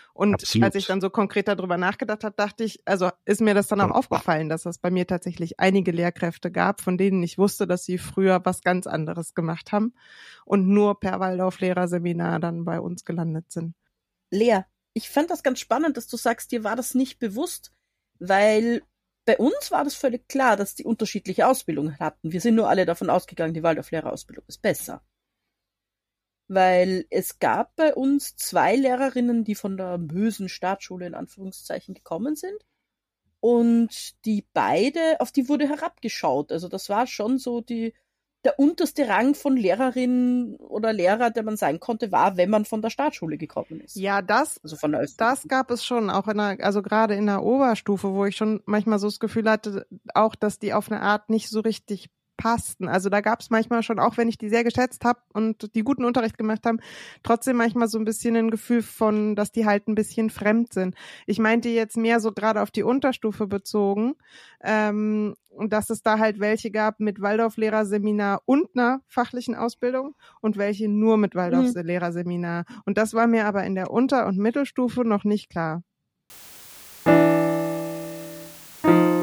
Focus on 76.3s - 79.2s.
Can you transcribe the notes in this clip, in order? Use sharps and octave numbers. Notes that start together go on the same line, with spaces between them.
E3 D4
F3 D#4